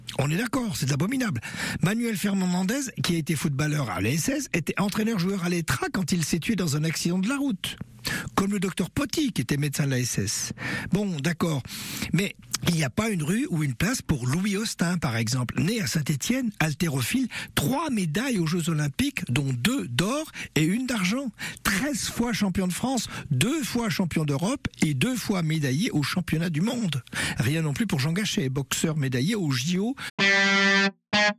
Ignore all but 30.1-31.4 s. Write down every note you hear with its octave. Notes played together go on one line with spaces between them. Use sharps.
G3
G#3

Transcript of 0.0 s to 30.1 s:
On est d'accord, c'est abominable. Manuel Fernandez, qui a été footballeur à l'ASS, était entraîneur-joueur à l'ETRA quand il s'est tué dans un accident de la route. Comme le docteur Potti, qui était médecin de l'ASS. Bon, d'accord. Mais il n'y a pas une rue ou une place pour Louis Austin, par exemple. Né à Saint-Étienne, haltérophile, trois médailles aux Jeux Olympiques, dont deux d'or et une d'argent. 13 fois champion de France, deux fois champion d'Europe et deux fois médaillé au championnat du monde. Rien non plus pour Jean Gachet, boxeur médaillé au JO